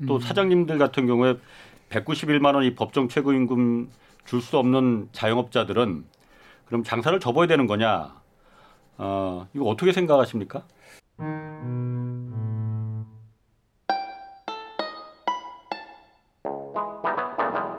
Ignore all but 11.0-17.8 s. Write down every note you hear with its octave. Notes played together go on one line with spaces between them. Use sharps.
D#3
B2
A2
G5
A4
D#5
B5
A5
C#2
E3 G#3 B4
E3 G3 B3 D#4
B3 C#5 E5
G2 A#2 C#3 A3 B3 C4
B1 E2 G3 G#3